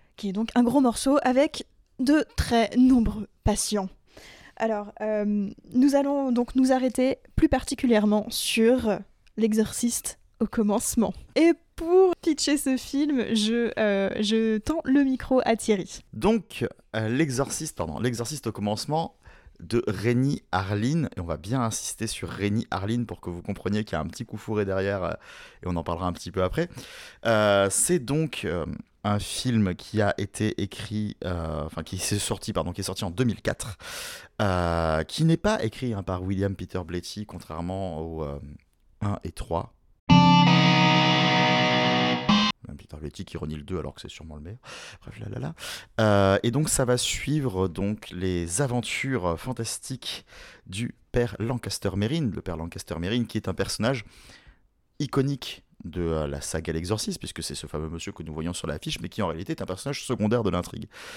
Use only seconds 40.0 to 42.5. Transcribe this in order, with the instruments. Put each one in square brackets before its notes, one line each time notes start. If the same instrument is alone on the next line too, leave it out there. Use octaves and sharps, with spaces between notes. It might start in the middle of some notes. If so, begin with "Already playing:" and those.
[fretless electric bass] C#3 F3 C4 [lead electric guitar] D4
[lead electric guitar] B3 D#4
[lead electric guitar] E3 C5 [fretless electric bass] G#3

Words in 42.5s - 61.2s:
Peter Blatty qui renie le 2 alors que c'est sûrement le meilleur. Bref, là, là, là. et donc ça va suivre donc les aventures fantastiques du père Lancaster Merrin, le père Lancaster Merrin qui est un personnage iconique de euh, la saga L'Exorciste, puisque c'est ce fameux monsieur que nous voyons sur l'affiche, mais qui en réalité est un personnage secondaire de l'intrigue,